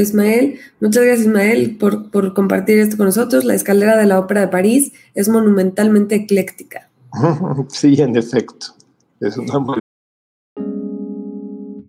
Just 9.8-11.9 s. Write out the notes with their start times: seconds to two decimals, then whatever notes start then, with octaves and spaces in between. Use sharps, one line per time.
10.57 G3 G#3 B3 C#4 G#4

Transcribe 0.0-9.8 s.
de Ismael. Muchas gracias, Ismael, por, por, compartir esto con nosotros. La escalera de la Ópera de París es monumentalmente ecléctica. Sí, en efecto. Es una muy